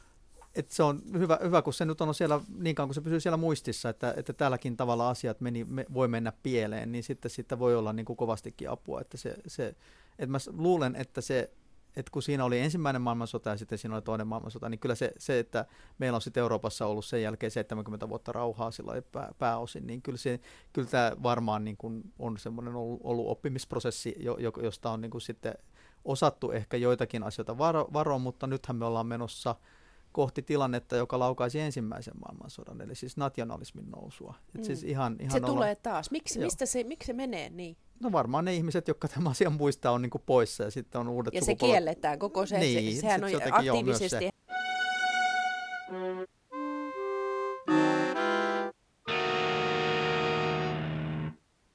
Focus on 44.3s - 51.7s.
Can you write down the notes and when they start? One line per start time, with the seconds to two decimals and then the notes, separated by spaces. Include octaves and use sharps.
44.53 F#5
45.89 F#3
46.53 D4 C5
46.94 G4
47.68 D#3 F#3 C4 D#4 A5
48.14 G#3 E4 F4 G4 B4
49.08 D#2 A3 F#4 A#4 D#6